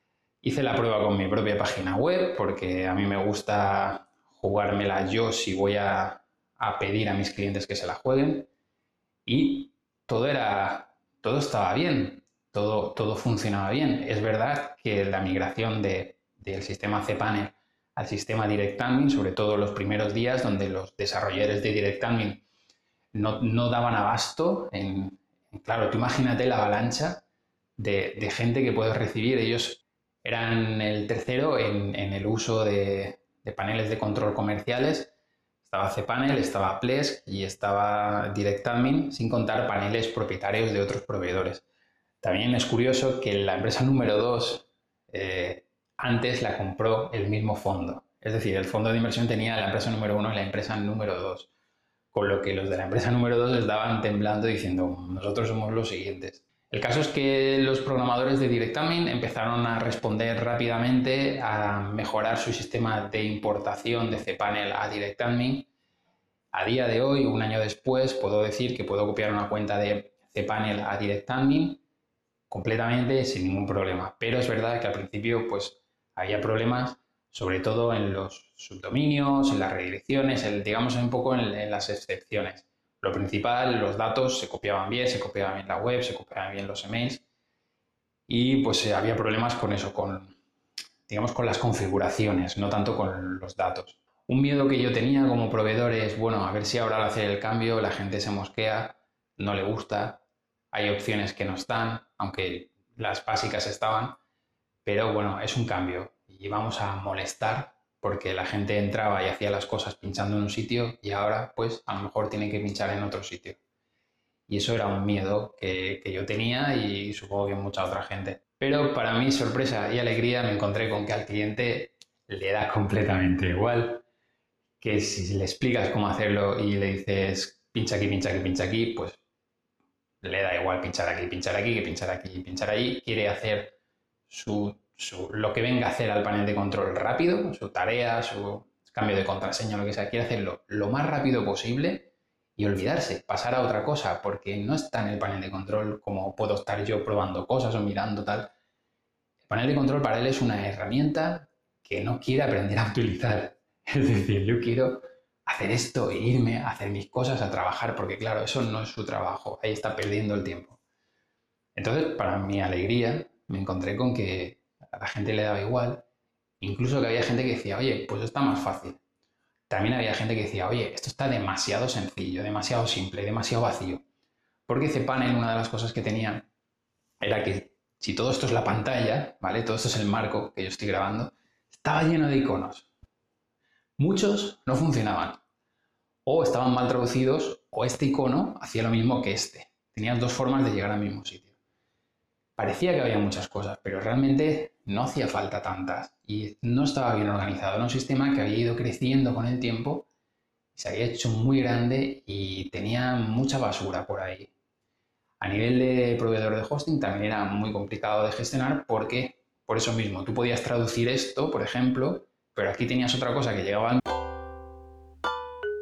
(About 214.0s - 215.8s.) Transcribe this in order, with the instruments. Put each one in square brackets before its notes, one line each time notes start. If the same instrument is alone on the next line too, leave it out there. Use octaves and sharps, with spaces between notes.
[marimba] D2 F#5 A5 [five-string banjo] G4 B4 C5
[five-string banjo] B4 A5 [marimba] D6 F6
[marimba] G#4